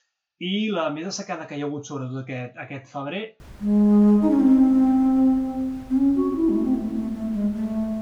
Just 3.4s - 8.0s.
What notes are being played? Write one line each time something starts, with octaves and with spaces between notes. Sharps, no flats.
G#3
D#4
C#4
C4
C4
C#4
F#4
F#4
E4
G#3
A3
C4
A3
A3
A3
G#3
A3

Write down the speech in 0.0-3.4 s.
I la més destacada que hi ha hagut sobretot aquest, aquest febrer